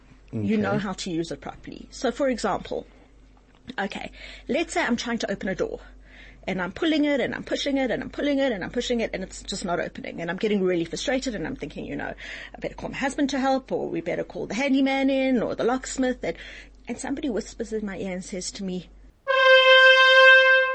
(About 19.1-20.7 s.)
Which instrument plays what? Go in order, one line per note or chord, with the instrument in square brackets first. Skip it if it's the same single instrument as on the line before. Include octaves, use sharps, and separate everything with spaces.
[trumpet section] C5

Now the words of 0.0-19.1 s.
you know how to use it properly. So for example, okay, let's say I'm trying to open a door and I'm pulling it and I'm pushing it and I'm pulling it and I'm pushing it and it's just not opening and I'm getting really frustrated and I'm thinking, you know, I better call my husband to help or we better call the handyman in or the locksmith and, and somebody whispers in my ear and says to me,